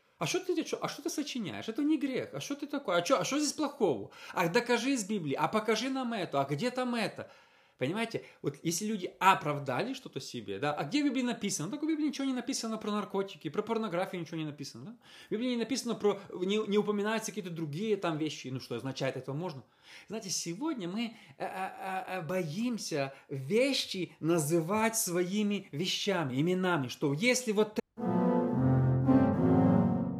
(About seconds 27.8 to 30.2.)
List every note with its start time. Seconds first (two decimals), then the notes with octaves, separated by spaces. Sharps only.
27.99 A#2 F3 F#3 A3 B3
28.54 F2 G#2 C3
29.05 G1 G3 A3 C4 C#4
29.35 F#1 E2 A2 F#3 A#3 C4